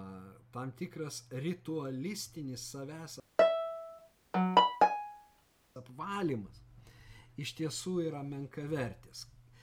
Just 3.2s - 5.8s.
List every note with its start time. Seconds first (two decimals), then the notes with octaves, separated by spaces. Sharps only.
3.39 E5
4.34 F#3
4.57 B5
4.81 G#5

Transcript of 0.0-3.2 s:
tam tikras ritualistinis savęs